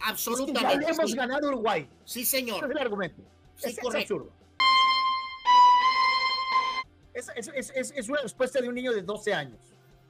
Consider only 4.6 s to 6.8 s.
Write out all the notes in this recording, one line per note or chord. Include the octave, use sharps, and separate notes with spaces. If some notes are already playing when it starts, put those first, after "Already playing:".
Already playing: C6
B5
C6
C6